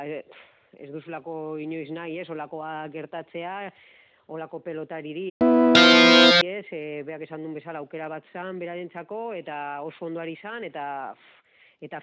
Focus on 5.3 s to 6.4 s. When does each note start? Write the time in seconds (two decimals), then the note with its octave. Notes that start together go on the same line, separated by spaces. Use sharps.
5.41 B3 E4
5.75 C5 F5